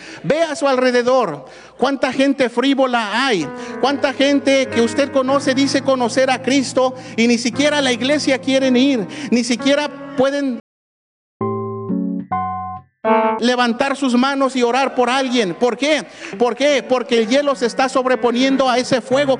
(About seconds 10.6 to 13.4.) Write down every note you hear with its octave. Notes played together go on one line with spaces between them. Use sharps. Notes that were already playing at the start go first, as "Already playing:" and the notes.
A2 G4 C6
F#3 A3 C#4
F#2 F#5 C6
A3 A#3 E5